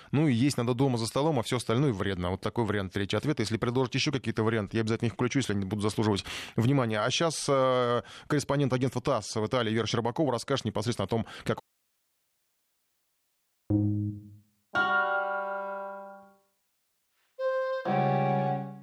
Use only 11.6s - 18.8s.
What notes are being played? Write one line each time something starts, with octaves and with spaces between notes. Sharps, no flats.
G#2
G3 F#4 F6
C5
C#2 G3 C#4 F#5